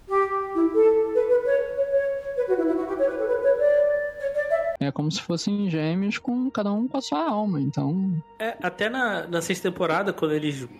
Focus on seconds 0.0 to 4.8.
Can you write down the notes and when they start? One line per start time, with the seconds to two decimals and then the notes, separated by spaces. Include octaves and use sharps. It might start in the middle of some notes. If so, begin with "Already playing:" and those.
0.09 G4
0.54 E4
0.75 A4
1.15 B4
1.30 B4
1.45 C#5
1.77 C#5
1.91 C#5
2.37 B4
2.48 F#4
2.57 E4
2.67 E4
2.77 F#4
2.87 G4
2.98 C#5
3.08 B4
3.18 A4
3.28 B4
3.43 C#5
3.59 D5
4.19 C#5
4.35 D5
4.51 E5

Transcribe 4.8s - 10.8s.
É como se fossem gêmeos com cada um com a sua alma. Então, É, até na, na sexta temporada, quando eles.